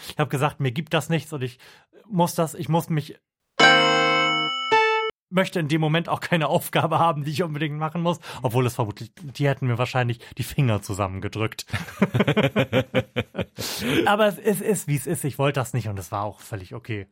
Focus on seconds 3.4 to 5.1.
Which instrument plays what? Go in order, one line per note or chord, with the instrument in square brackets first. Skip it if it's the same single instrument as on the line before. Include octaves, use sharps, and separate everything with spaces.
[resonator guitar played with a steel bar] D#3 A#3 [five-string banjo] C4 G5 [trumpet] C5 [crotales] E6 C#7 F#7
[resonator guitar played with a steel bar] A4 [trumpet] A5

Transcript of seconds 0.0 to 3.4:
Ich habe gesagt, mir gibt das nichts und ich muss das, ich muss mich